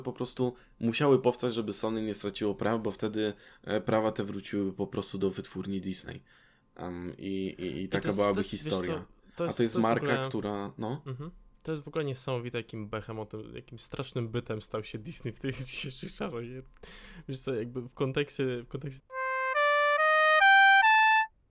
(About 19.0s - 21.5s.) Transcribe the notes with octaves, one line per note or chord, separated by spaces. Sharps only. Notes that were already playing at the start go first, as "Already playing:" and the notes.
C5
D5
D#5
G5
A5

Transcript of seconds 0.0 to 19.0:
po prostu musiały powstać, żeby Sony nie straciło praw, bo wtedy e, prawa te wróciły po prostu do wytwórni Disney. Um, i, i, i, taka I byłaby historia. Co, to jest, A to jest to marka, ogóle... która. No. Mhm. to jest w ogóle niesamowite, jakim behemotem, jakim strasznym bytem stał się Disney w tych dzisiejszych czasach. Wiesz co, jakby w kontekście, w kontekście